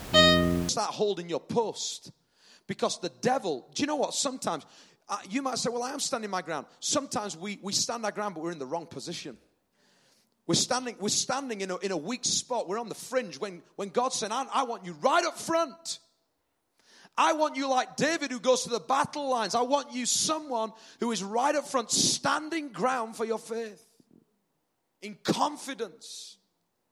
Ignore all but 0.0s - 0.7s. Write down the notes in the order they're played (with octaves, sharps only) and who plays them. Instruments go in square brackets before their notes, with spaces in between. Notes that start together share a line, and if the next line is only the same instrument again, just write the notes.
[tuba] F2 [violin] D#5